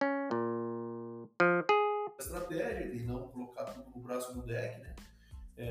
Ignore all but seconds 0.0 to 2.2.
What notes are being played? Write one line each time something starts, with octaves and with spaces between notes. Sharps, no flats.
C#4
A#2
F3
G#4